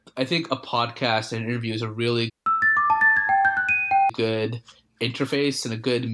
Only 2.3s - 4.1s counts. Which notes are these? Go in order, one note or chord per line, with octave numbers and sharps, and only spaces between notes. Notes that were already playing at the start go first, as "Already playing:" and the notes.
E6
A6
D6
A5
A6
G#6
G5
G6
F#6
D#7
G5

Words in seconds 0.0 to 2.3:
I think a podcast and interview is a really